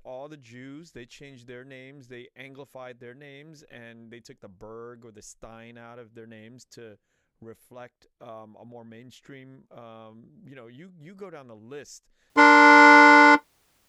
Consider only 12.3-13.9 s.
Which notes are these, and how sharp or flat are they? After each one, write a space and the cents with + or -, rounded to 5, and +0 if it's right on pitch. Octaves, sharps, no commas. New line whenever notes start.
D4 +0 A#4 +0 C6 +0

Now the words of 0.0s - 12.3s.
All the Jews they changed their names, they anglified their names, and they took the Berg or the Stein out of their names to reflect um, a more mainstream. Um, you know, you you go down the list